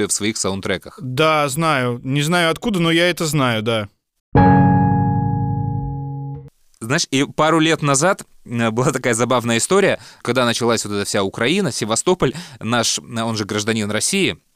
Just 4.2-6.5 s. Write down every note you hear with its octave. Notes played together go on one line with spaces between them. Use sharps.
A1 G2 C#3 F#3 A#4 G#5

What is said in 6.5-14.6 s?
Знаешь, и пару лет назад э, была такая забавная история, когда началась вот эта вся Украина, Севастополь, наш, он же гражданин России,